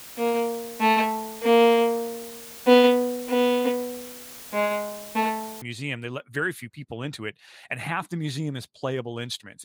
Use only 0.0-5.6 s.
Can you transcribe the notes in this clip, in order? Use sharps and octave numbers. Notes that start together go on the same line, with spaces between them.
A#3
A3
A#3
B3
B3
G#3
A3